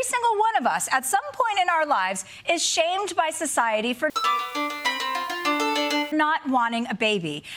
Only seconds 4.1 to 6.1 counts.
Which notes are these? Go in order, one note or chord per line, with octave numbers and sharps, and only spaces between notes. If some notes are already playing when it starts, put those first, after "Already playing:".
E6
B3 D6
B3
D4
D4
C4 B5
C4
F4
F4
D4
A4
D4
D4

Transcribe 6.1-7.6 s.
not wanting a baby.